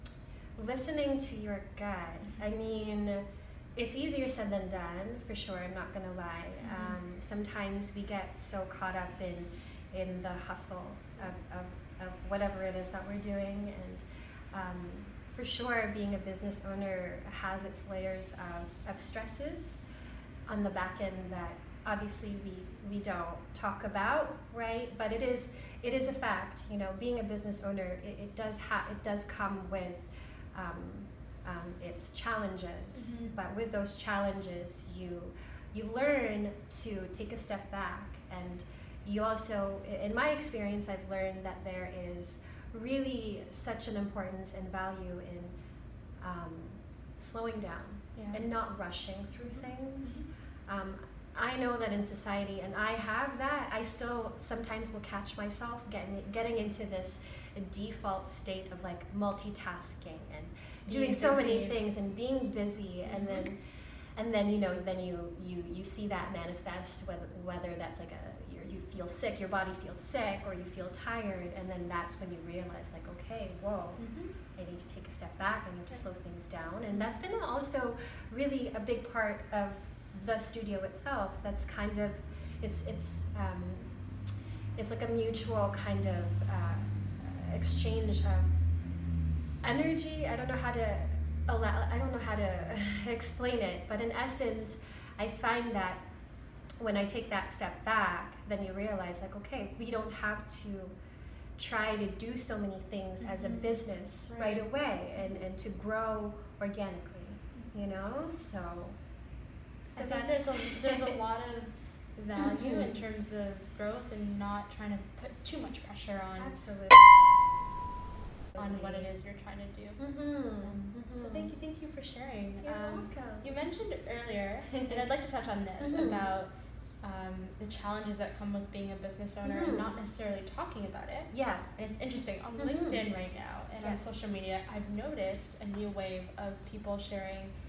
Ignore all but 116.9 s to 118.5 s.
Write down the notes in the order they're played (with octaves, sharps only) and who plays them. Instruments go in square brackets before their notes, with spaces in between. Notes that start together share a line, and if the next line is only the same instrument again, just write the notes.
[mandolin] B5 C6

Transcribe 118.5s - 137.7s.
on what it is you're trying to do. Mm-hmm. Um, So thank you, thank you for sharing. You're Um, welcome. You mentioned earlier, and I'd like to touch on this Mhm. about um, the challenges that come with being a business owner and not necessarily talking about it. Yeah. And it's interesting on Mhm. LinkedIn right now and Yeah. on social media, I've noticed a new wave of people sharing